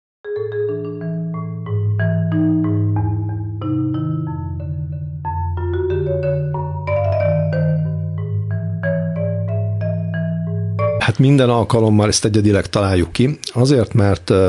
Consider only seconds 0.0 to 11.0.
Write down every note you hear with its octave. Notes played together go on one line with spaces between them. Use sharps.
G#4
A2 A4
G#4
E3 D4
D4
E3
A2
G#2
E3
E3 D#4
G#2
E2
E2
C3 D#4
D#3 E4
F2
D3
D3
F2
F#2 F4
F#4
D3 G4
C#5
D3 C#5
F#2
G2 D5
F5
E5
D#5
D#3 D5
D#3 C5
G2
G#2
E3
E3 C#5
G#2 D5
G#2 E5
E3 D#5
E3
G#2
A2 D5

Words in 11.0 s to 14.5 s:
Hát minden alkalommal ezt egyedileg találjuk ki, azért, mert